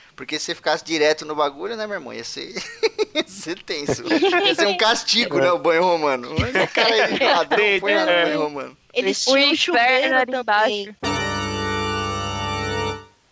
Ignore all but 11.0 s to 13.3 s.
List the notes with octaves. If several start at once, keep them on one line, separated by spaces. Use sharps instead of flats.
C#2 G2 A4 A#5 D6 F#6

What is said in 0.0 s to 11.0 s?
Porque se você ficasse direto no bagulho, né, meu irmão? Ia ser, ia ser tenso. Ia ser um castigo, né, o banho romano. Mas o cara aí, ladrão, põe lá no É. banho romano. Eles o tinham inferno ali embaixo.